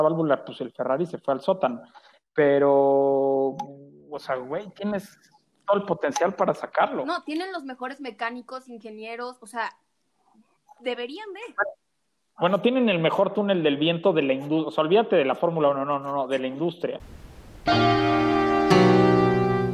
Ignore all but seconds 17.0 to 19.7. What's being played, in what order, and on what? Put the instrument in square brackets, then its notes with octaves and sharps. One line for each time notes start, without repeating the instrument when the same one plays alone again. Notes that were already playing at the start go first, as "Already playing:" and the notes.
[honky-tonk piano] A#2 F5 [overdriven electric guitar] D#4 [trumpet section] G4
[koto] B2 F#3